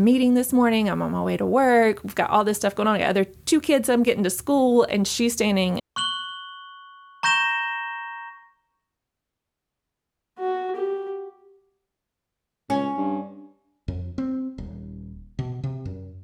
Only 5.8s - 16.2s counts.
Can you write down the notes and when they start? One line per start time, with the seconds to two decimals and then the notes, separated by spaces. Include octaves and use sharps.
5.96 C#6 F#6 F#7 G7
7.23 A#5 C#6 G6 A#6 E7 G7
10.39 F#4
10.76 G4
12.70 C#2 C#4
12.97 G2
13.88 F2
14.18 C4
14.58 D#1
15.39 B2
15.64 C3
15.85 F#2